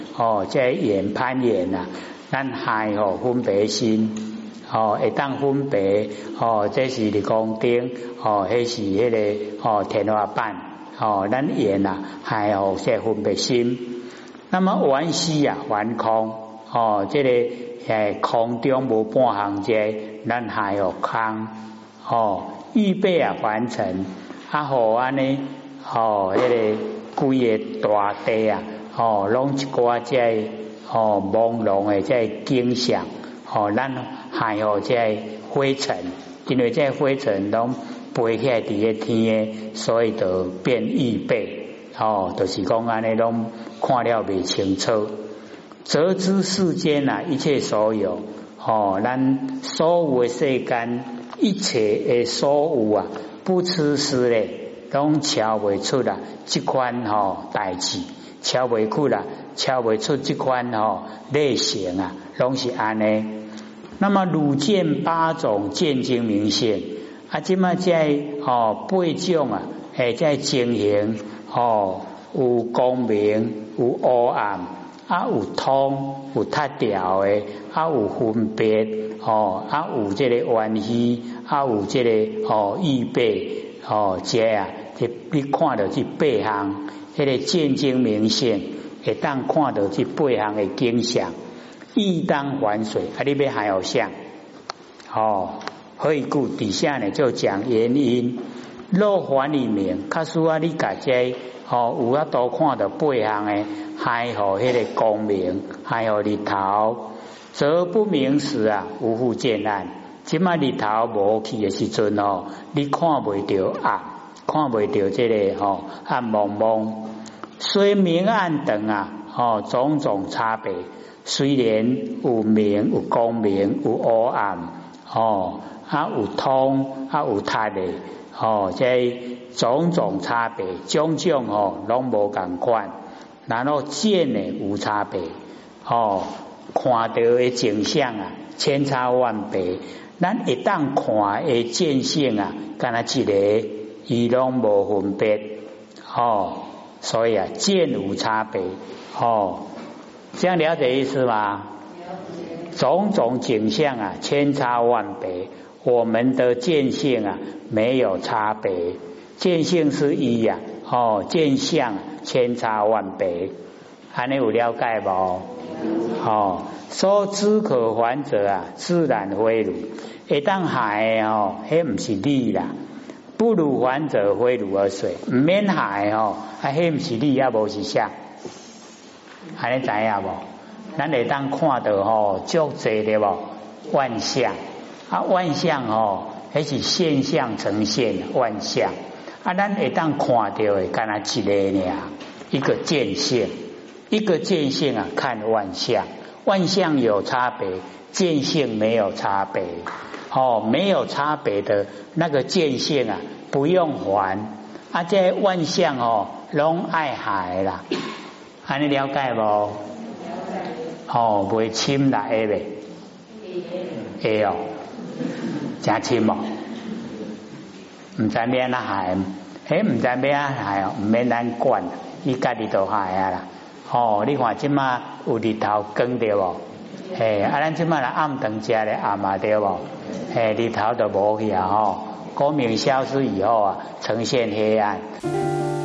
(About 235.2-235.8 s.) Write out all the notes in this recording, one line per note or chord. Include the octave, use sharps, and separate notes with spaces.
D3 F4
G4
D3 F4
D4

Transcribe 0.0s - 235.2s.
哦，即圆攀岩啊，咱害哦分别心。哦，会当分别哦，这是立光顶哦，迄是迄个哦天花板哦，咱眼啊还有些分别心。那么完息啊，完空哦，这个诶空中无半行者，咱还有空哦，预备啊完成啊好安尼哦，迄个规个大地啊哦，拢一挂在哦朦胧的在景象哦，咱。还有这灰尘，因为这灰尘拢飞起来伫个天诶，所以就变异背。哦，就是讲安尼拢看了未清楚。则知世间啊，一切所有，哦，咱所有的世间一切的所有啊，不吃思咧，拢瞧未出啦。这款吼代志，瞧未出啦，瞧未出这款吼类型啊，拢是安尼。那么汝见八种见精明现啊，即么在哦八种啊，诶在经营哦有光明有黑暗啊有通有塌掉的啊有分别哦啊有这个关系啊有这个哦预备哦这啊，你你看到这八项，迄个见精明现会当看到这八项的景象。一当还水，啊！里边还有像哦，何以故？底下呢就讲原因。若还里面，卡输啊，你家这哦，有啊多看到背项的，还好迄个光明，还有日头，则不明时啊，无复见暗。即嘛日头无去的时阵哦，你看袂到暗，看袂到这个哦暗蒙蒙，虽明暗等啊，哦种种差别。虽然有明有光明有黑暗哦，啊有通啊有塌的哦，这种种差别，种种哦拢无共款，然后见呢无差别哦，看到的景象啊千差万别，咱一旦看的见性啊，干那一个伊拢无分别哦，所以啊见无差别哦。这样了解意思吗？种种景象啊，千差万别。我们的见性啊，没有差别。见性是一呀，哦，见相千差万别。还能有了解不？哦，说知可还者啊，自然非如。一旦海哦，迄不是你啦，不如还者非如而水。唔免海哦，啊，迄不是你也无是相。安尼知影无？咱会当看到吼，足济的无万象啊，万象哦，迄是现象呈现万象啊，咱会当看到的，干那一个呢？一个见性，一个见性啊，看万象，万象有差别，见性没有差别哦，没有差别的那个见性啊，不用还啊，这万象哦，拢爱海啦。安尼了解无？哦，袂深啦，会未？会哦，真深哦。毋知免哪海，嘿，毋知免哪海哦，毋免咱管，伊家己都海啊啦。哦，你看即马有日头光着无？嘿，啊，咱即马来暗灯食咧暗嘛对无？嘿，日头都无去啊吼，光明消失以后啊，呈现黑暗。